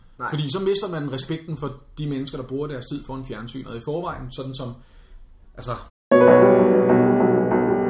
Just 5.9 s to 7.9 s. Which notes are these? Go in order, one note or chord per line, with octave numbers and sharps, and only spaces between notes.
B2 C#5
B4
B1 C#5
G3
B1
B2
B1
G3
B1
B2
B1
G3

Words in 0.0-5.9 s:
Nej. Fordi så mister man respekten for de mennesker, der bruger deres tid foran fjernsynet. I forvejen, sådan som... Altså,